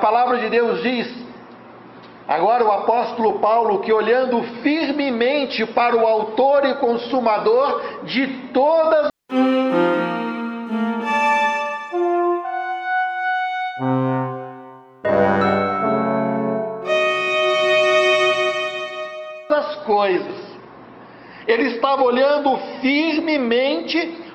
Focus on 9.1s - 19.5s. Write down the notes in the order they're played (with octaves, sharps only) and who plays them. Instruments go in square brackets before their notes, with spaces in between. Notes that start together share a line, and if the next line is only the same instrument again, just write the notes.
[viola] C4 G4
F3 D#4
A#3
A3 A#3
D5 A5
[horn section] F4
F#5
C3
[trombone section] C#2 G2 [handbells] B4 D#5
[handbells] F#5 E6
[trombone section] C#3 F#3 A3
[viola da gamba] F#4 D#5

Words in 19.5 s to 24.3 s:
as coisas, ele estava olhando firmemente